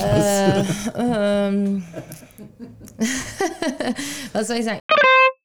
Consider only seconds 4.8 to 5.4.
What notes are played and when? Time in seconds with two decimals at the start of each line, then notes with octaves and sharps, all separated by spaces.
4.91 D#5
4.98 D5
5.04 C5